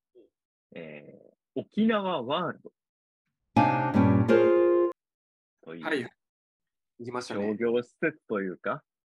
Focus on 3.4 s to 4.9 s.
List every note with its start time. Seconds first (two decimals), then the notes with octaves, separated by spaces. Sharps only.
3.56 C3 D4 D#4 C#5 F5 G#5
3.94 G2 A#2 G3 C#4 G5
4.28 F4 G#4 A#4 C5 C#5